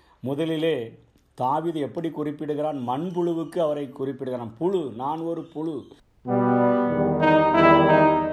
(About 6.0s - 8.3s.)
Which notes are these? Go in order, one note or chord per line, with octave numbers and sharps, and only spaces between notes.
B2 G3 B3
E2 D#3 G3
D#4
E2 D#3 G3 E4
D#4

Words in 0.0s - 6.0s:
முதலிலே தாவிது எப்படி குறிப்பிடுகிறான்? மண்புழுவுக்கு அவரை குறிப்பிடுகிறான். புழு நான் ஒரு புழு